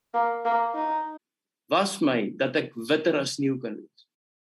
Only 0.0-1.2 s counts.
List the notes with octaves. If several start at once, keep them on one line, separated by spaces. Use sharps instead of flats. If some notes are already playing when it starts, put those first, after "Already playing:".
A#3
A#3
D#4